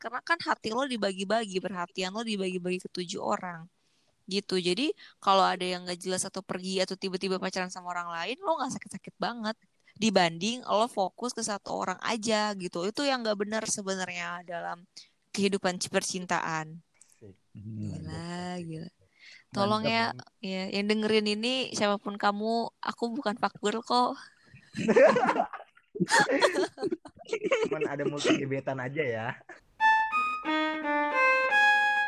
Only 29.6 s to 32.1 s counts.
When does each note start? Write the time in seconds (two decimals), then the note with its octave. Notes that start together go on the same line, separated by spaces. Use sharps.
29.81 A5
30.12 D#6
30.45 D#4
30.84 D4
31.13 C5
31.51 G#5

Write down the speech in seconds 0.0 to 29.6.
Karena kan hati lo dibagi-bagi, perhatian lo dibagi-bagi ke tujuh orang. Gitu. Jadi kalau ada yang nggak jelas atau pergi atau tiba-tiba pacaran sama orang lain, lo nggak sakit-sakit banget. Dibanding lo fokus ke satu orang aja gitu. Itu yang nggak benar sebenarnya dalam kehidupan percintaan. Hmm. Gila, gila. Tolong ya, ya, yang dengerin ini siapa pun kamu, aku bukan fuckgirl kok. Cuman ada multi gebetan aja ya.